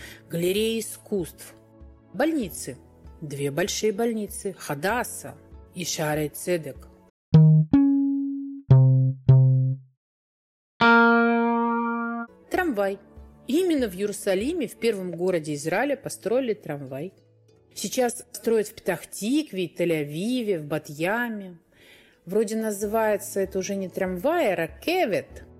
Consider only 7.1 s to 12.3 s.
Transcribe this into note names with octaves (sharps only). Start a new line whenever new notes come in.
D#3
C#4
C3
C3
A#3